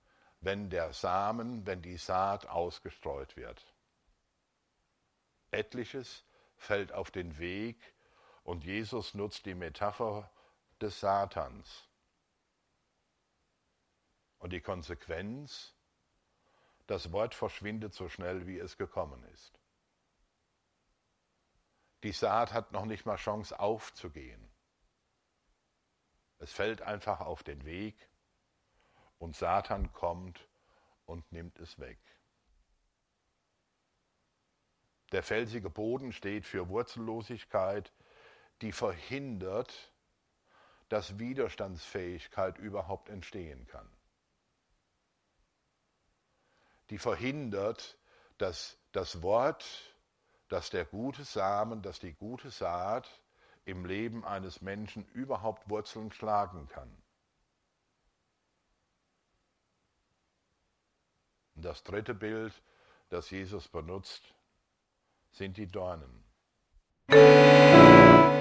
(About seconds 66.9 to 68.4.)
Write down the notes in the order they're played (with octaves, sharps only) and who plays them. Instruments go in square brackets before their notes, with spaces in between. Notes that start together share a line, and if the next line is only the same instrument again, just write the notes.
[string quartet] D3 B3 C#4 [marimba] A4
[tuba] A#1 [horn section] E4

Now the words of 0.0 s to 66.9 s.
wenn der Samen, wenn die Saat ausgestreut wird. Etliches fällt auf den Weg, und Jesus nutzt die Metapher des Satans. Und die Konsequenz, das Wort verschwindet so schnell, wie es gekommen ist. Die Saat hat noch nicht mal Chance aufzugehen. Es fällt einfach auf den Weg und Satan kommt und nimmt es weg. Der felsige Boden steht für Wurzellosigkeit, die verhindert, dass Widerstandsfähigkeit überhaupt entstehen kann. Die verhindert, dass das Wort, dass der gute Samen, dass die gute Saat im Leben eines Menschen überhaupt Wurzeln schlagen kann. Und das dritte Bild, das Jesus benutzt, sind die Dornen.